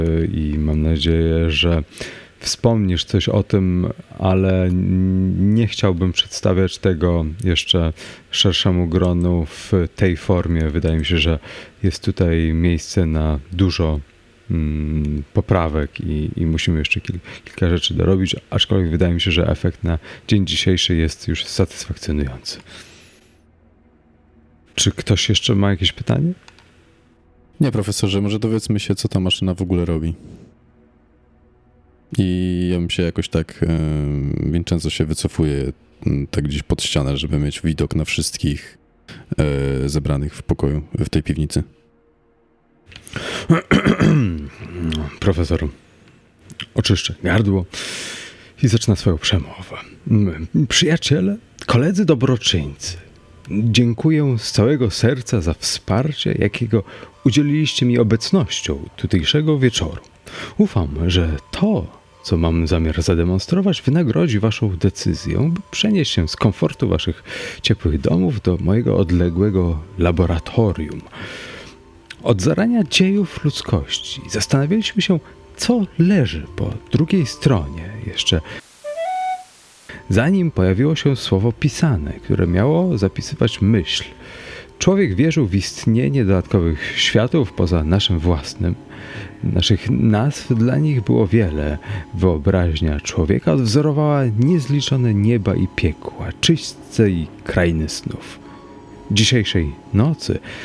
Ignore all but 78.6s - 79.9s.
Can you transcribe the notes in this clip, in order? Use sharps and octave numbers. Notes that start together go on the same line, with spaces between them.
D5
E5
F#5